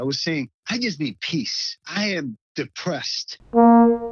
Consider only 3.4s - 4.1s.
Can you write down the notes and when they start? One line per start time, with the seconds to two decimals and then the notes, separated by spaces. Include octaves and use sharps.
3.55 A#3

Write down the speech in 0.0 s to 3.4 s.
I was saying, I just need peace. I am depressed.